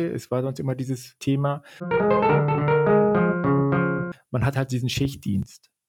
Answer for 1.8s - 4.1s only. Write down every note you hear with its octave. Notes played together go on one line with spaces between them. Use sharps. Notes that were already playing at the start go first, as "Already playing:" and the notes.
Already playing: F3
A#4
G#3
C5
A4
D3 A#4
A4
D3
A#4
G#3
F3
C#3
F3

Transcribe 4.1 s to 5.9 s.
man hat halt diesen Schichtdienst.